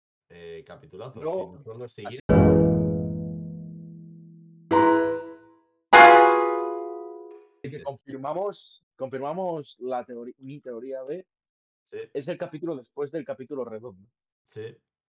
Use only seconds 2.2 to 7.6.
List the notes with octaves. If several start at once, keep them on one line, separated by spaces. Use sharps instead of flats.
A1 F#2 E3 G#3 A#3 G#4 B4 C#5
E4 G#4 B4 A#5 C6
F4 F#4 G#4 B4